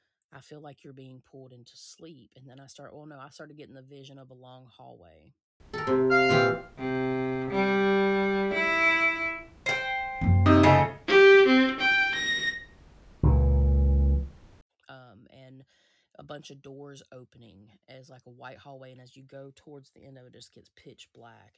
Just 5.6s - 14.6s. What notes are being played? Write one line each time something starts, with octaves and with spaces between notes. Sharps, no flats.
A4 A#4
C3
F5 F6
A#2 E3 G4
C3
G3
E4
C5 G5
F#2 A#3
C3 D#4 D#6
C#3 F3 A3 A4 D#5
G4
C4
G5
A#6
C#2 A#2 E3